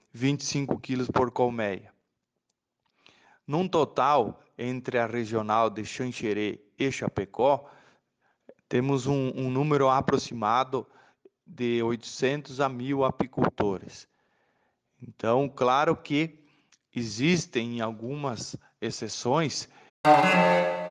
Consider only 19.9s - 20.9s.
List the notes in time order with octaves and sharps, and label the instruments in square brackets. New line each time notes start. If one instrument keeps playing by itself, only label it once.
[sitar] D3
C#3
F#3
F2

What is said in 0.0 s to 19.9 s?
25 quilos por colmeia. Num total, entre a regional de Xanxerê e Chapecó, temos um, um número aproximado de 800 a 1.000 apicultores. Então, claro que existem algumas exceções